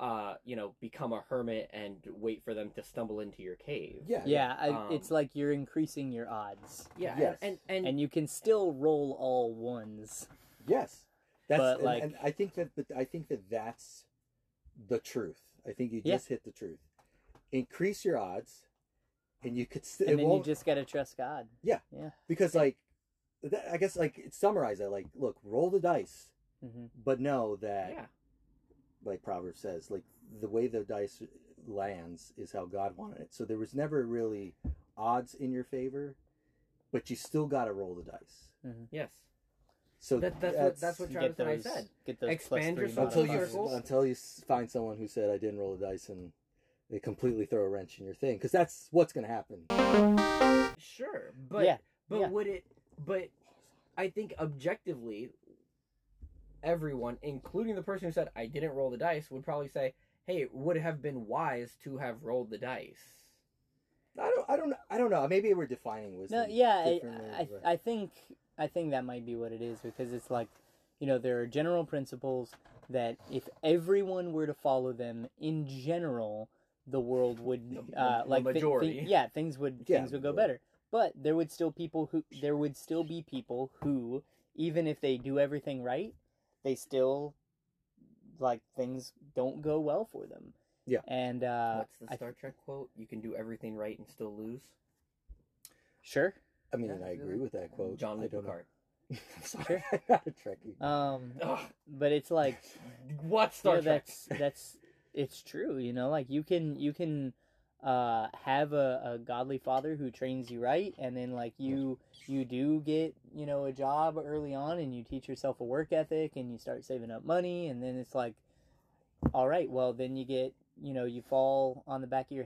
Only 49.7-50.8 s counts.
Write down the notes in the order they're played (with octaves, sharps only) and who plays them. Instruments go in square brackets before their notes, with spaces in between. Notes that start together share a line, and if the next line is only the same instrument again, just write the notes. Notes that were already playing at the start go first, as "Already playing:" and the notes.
Already playing: [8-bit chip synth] G3 A#3
[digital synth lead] C4
G#3
[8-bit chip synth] D#4 G4
[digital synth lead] C4 [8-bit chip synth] G4 A#4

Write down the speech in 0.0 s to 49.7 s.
uh you know become a hermit and wait for them to stumble into your cave Yeah. Yeah, I, Um, it's like you're increasing your odds, yeah Yes. and and, and you can still roll all ones. Yes. That's But, and, like- and I think that but I think that that's the truth. I think you Yeah. just hit the truth. Increase your odds, and you could still. And then you just gotta trust God. Yeah. Yeah. because like that, I guess like summarize that like look roll the dice, hmm but know that yeah like Proverbs says like the way the dice lands is how God wanted it. So there was never really odds in your favor, but you still got to roll the dice. yes So that, that's, what that's what Get Travis and I said get those Expand plus your three until you social until you find someone who said I didn't roll the dice and they completely throw a wrench in your thing because that's what's going to happen.